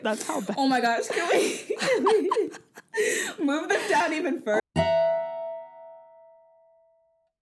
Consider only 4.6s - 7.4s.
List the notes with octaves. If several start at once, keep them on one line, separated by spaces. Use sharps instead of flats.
E5 F#5 A#5